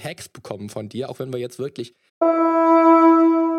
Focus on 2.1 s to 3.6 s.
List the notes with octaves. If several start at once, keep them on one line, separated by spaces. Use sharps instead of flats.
E4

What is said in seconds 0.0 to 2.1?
Hacks bekommen von dir, auch wenn wir jetzt wirklich